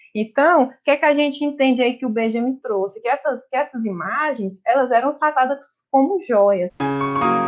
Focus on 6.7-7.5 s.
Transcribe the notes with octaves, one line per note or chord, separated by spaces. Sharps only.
C#3 G#5
C#6
C#6
F#3 A#3 D#6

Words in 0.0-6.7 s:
Então, o que é que a gente entende aí que o Benjamin trouxe? Que essas, que essas imagens, elas eram tratadas como joias.